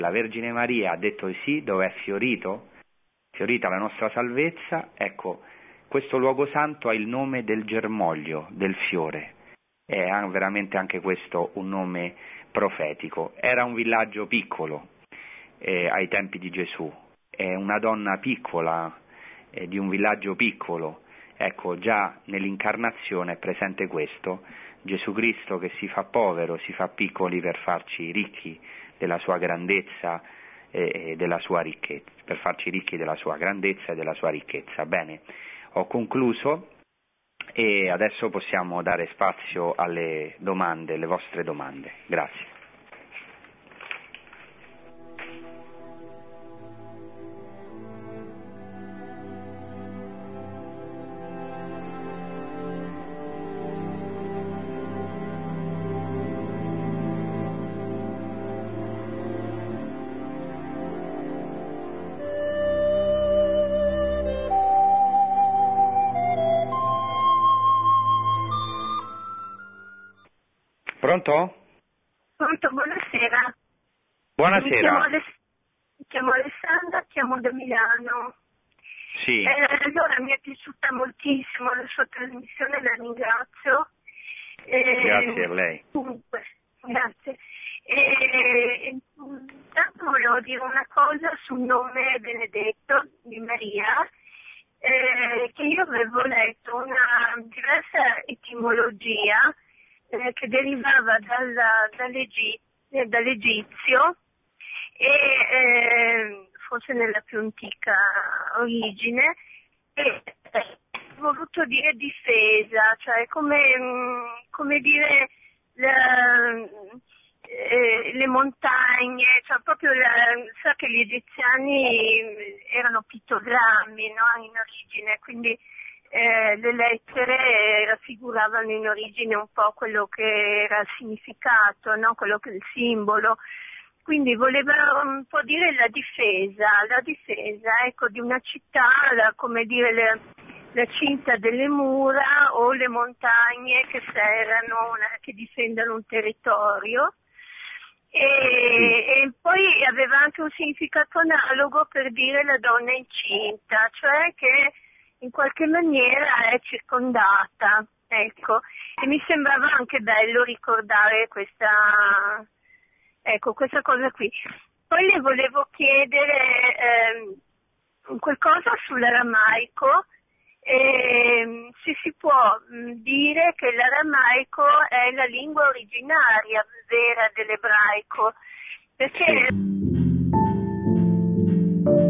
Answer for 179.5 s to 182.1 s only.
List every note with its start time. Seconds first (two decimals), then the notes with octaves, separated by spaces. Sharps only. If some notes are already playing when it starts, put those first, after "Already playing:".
Already playing: G2 E3 G3
179.82 E2 C3 F3
180.33 A2 E3 G3 A5
180.84 A2 F3 A3
181.35 G2 F3 A3
181.86 D3 F3 A3 D5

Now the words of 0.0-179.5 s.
la Vergine Maria ha detto di sì, dove è fiorito, fiorita la nostra salvezza, ecco, questo luogo santo ha il nome del germoglio, del fiore è veramente anche questo un nome profetico. Era un villaggio piccolo eh, ai tempi di Gesù, è una donna piccola eh, di un villaggio piccolo. Ecco, già nell'incarnazione è presente questo, Gesù Cristo che si fa povero, si fa piccoli per farci ricchi della sua grandezza e della sua ricchezza, per farci ricchi della sua grandezza e della sua ricchezza. Bene, ho concluso e adesso possiamo dare spazio alle domande, alle vostre domande. Grazie. Pronto? Pronto, buonasera. Buonasera. Mi chiamo, Aless- mi chiamo Alessandra, chiamo da Milano. Sì. Eh, allora mi è piaciuta moltissimo la sua trasmissione, la ringrazio. Eh, grazie a lei. Dunque, grazie. Eh, intanto volevo dire una cosa sul nome Benedetto di Maria, eh, che io avevo letto una diversa etimologia eh, che derivava dalla, dall'Egizio, dall'Egizio e eh, forse nella più antica origine e eh, voluto dire difesa, cioè come, mm, come dire la, eh, le montagne, cioè proprio la, sa che gli egiziani erano pittogrammi no, in origine, quindi eh, le lettere raffiguravano in origine un po' quello che era il significato, no? quello che è il simbolo. Quindi voleva un po' dire la difesa, la difesa ecco, di una città, la, come dire la, la, cinta delle mura o le montagne che serrano, una, che difendono un territorio. E, e, poi aveva anche un significato analogo per dire la donna incinta, cioè che in qualche maniera è circondata, ecco, e mi sembrava anche bello ricordare questa, ecco, questa cosa qui. Poi le volevo chiedere eh, qualcosa sull'aramaico, eh, se si può mh, dire che l'aramaico è la lingua originaria vera dell'ebraico, perché sì.